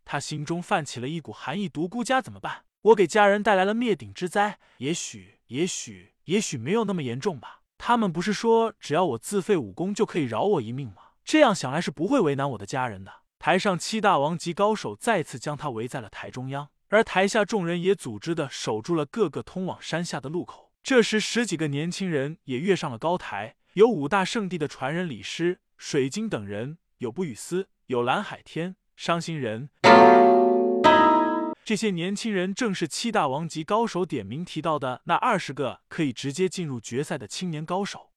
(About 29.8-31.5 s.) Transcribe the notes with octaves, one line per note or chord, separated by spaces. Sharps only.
F#3 A3 B3 F4 G4
D#4 E4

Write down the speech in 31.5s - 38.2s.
这些年轻人正是七大王级高手点名提到的那二十个可以直接进入决赛的青年高手。